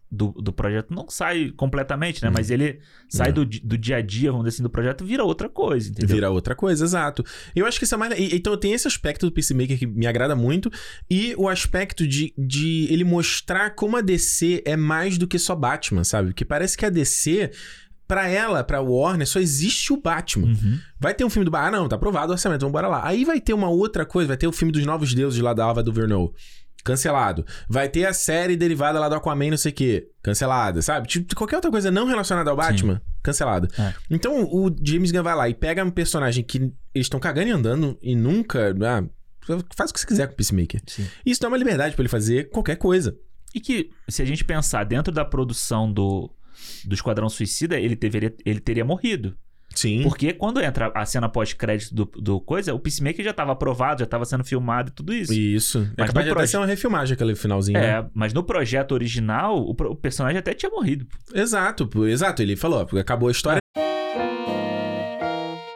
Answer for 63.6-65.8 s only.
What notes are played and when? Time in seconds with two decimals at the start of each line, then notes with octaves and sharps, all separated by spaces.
63.76 D#4 F#4 D#5 G5
64.15 A#3 B3 F4
64.47 G#2 F3 D#5
65.21 E3 A#4 F5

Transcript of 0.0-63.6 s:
do, do projeto, não sai completamente, né? Mas ele sai Não. do, do dia a dia, vamos dizer assim, do projeto, vira outra coisa, entendeu? Vira outra coisa, exato. Eu acho que isso é mais. Então tem esse aspecto do Peacemaker que me agrada muito. E o aspecto de, de ele mostrar como a DC é mais do que só Batman, sabe? Porque parece que a DC. Pra ela, pra Warner, só existe o Batman. Uhum. Vai ter um filme do Batman. Ah, não, tá aprovado o orçamento, vambora lá. Aí vai ter uma outra coisa, vai ter o filme dos Novos Deuses lá da Alva do Verneau. Cancelado. Vai ter a série derivada lá do Aquaman, não sei o quê. Cancelada, sabe? Tipo, qualquer outra coisa não relacionada ao Batman, cancelada. É. Então o James Gunn vai lá e pega um personagem que eles estão cagando e andando e nunca. Ah, faz o que você quiser com o Peacemaker. Sim. Isso dá uma liberdade pra ele fazer qualquer coisa. E que, se a gente pensar dentro da produção do, do Esquadrão Suicida, ele, deveria, ele teria morrido. Sim. Porque quando entra a cena pós-crédito do, do coisa, o Peacemaker já estava aprovado, já estava sendo filmado e tudo isso. Isso. é Mas capaz de até proje- ser uma refilmagem aquele finalzinho. né? É, mas no projeto original, o, o personagem até tinha morrido. Exato, exato. Ele falou, acabou a história, É.